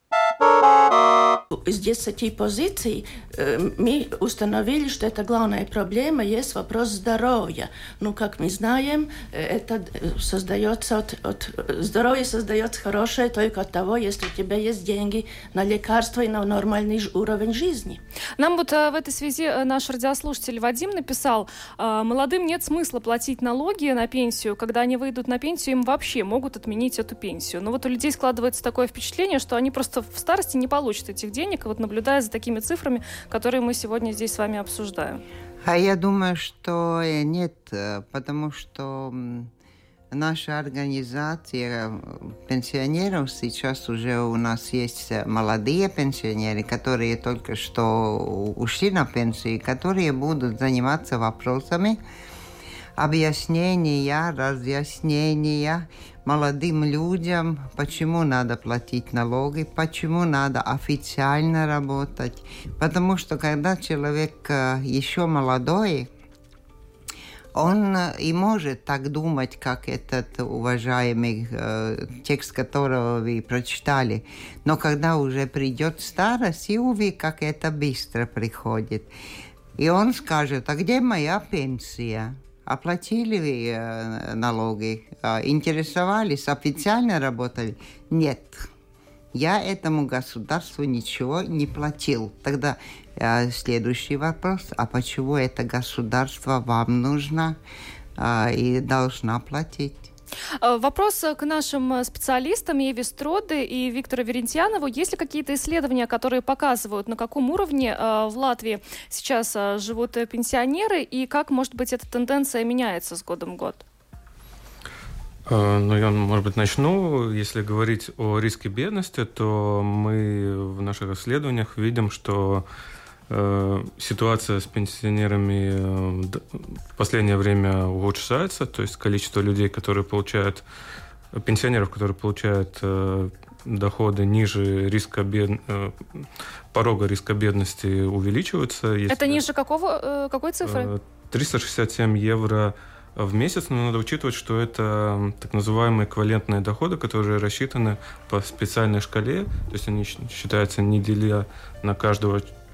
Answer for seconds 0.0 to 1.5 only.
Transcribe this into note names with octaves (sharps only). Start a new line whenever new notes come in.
E5 F5 A5
D4 A4 A#4 C#5
C#4 G#4 A4 C5 C#5 F#5
A#3 F#4 D5 E5 C6 D#6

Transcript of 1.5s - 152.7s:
из 10 позиций мы установили, что это главная проблема есть вопрос здоровья. Ну, как мы знаем, это создается от, от здоровье создается хорошее только от того, если у тебя есть деньги на лекарства и на нормальный уровень жизни. Нам вот э, в этой связи э, наш радиослушатель Вадим написал, э, молодым нет смысла платить налоги на пенсию, когда они выйдут на пенсию, им вообще могут отменить эту пенсию. Но вот у людей складывается такое впечатление, что они просто в старости не получат этих денег, вот наблюдая за такими цифрами, которые мы сегодня здесь с вами обсуждаем. А я думаю, что нет, потому что наша организация пенсионеров, сейчас уже у нас есть молодые пенсионеры, которые только что ушли на пенсию, которые будут заниматься вопросами объяснения, разъяснения молодым людям, почему надо платить налоги, почему надо официально работать. Потому что когда человек э, еще молодой, он э, и может так думать, как этот уважаемый э, текст, которого вы прочитали. Но когда уже придет старость, и увидит, как это быстро приходит. И он скажет, а где моя пенсия? Оплатили вы э, налоги? Э, интересовались? Официально работали? Нет я этому государству ничего не платил. Тогда э, следующий вопрос, а почему это государство вам нужно и должна платить? Э, вопрос к нашим э, специалистам Еве Строды и Виктору Верентьянову. Есть ли какие-то исследования, которые показывают, на каком уровне э, в Латвии сейчас живут пенсионеры и как, может быть, эта тенденция меняется с годом в год? Ну, я, может быть, начну. Если говорить о риске бедности, то мы в наших исследованиях видим, что ситуация с пенсионерами э, в последнее время улучшается, то есть количество людей, которые получают, пенсионеров, которые получают э, доходы ниже риска бед... Э, порога риска бедности увеличиваются. Если... Это ниже какого, э, какой цифры? 367 евро в месяц, но надо учитывать, что это так называемые эквивалентные доходы, которые рассчитаны по специальной шкале, то есть они считаются не деля на каждого